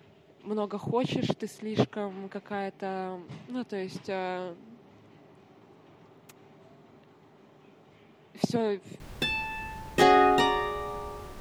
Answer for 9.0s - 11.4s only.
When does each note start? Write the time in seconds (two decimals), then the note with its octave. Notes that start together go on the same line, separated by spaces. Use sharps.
9.22 A5
9.98 C#4 F#4 G#4 D#5
10.38 D5 A#5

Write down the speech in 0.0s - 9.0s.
много хочешь, ты слишком какая-то, ну то есть э, все